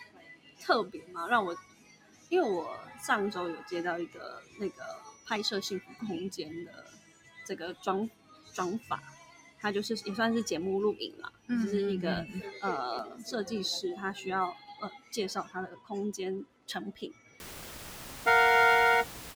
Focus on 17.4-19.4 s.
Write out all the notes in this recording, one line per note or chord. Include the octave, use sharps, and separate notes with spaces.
A#4 F5 F#5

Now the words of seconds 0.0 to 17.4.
特别吗，让我因为我上周有接到一个那个拍摄幸福空间的这个妆妆法，它就是也算是节目录影啦，嗯就是一个呃设计师他需要呃介绍他的空间成品，